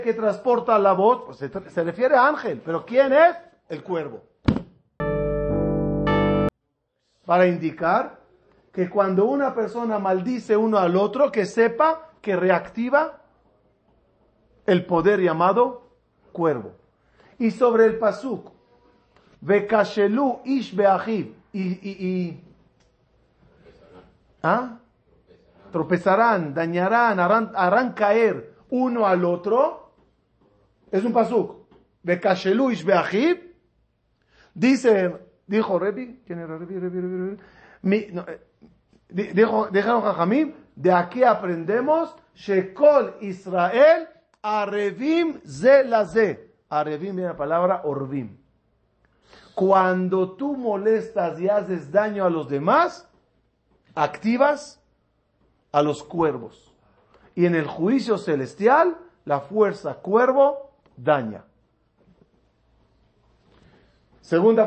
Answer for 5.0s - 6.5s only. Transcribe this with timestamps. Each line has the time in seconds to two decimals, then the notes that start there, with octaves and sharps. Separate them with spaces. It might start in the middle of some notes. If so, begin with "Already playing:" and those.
Already playing: G1 G2 E3 A4 D5
5.48 G1 G2 E3
6.07 G1 G2 E3 A4 D5